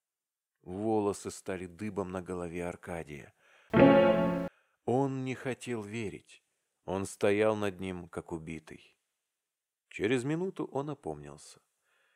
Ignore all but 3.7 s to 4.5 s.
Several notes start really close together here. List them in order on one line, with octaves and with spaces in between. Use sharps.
A3 F3 C#4